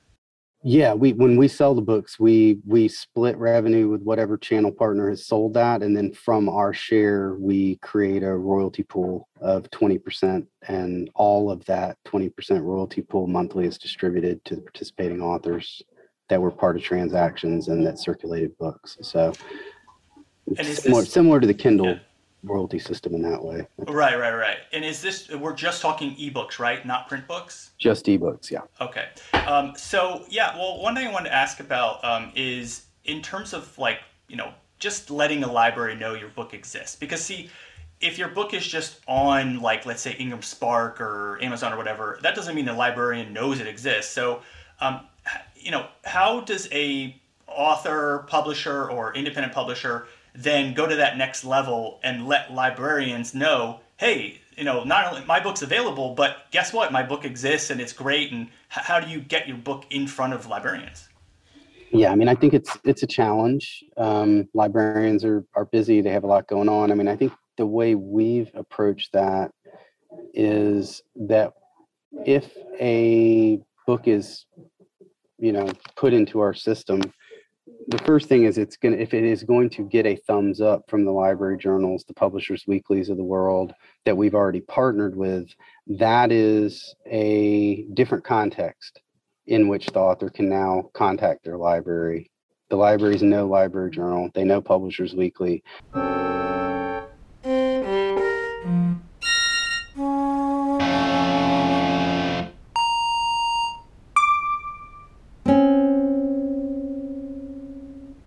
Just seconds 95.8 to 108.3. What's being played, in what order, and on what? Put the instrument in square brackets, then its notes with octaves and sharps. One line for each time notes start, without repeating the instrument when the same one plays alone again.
[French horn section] F#2 [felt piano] C#3 C4 D4 [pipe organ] A4 C#5 G5 [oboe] E6
[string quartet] C4
G3
A#4
F3
[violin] F6 A#6
[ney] C#4
[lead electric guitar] F2 A3
[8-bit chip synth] A#5
[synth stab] D6
[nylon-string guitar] C4 C#4